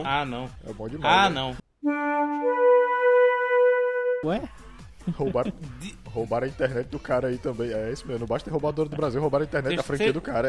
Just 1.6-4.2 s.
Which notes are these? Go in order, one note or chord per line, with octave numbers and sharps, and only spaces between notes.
D4
B4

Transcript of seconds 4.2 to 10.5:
Ué? Roubaram, roubaram a internet do cara aí também. É isso mesmo. Não basta ter roubador do Brasil, roubaram a internet da franquia você- do cara.